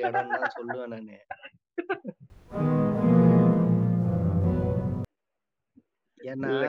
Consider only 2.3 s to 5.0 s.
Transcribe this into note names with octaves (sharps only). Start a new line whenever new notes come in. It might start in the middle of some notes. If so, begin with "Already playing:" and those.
A#2 D#3 G#3 B3
B2 E3 F3 G#3 A#3 B3
A#2 F3
F#1 G2 E3 F3
F1 A#1 F#3 B3
G#2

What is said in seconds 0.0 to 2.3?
இடம் தான் சொல்லுவேன் நானு.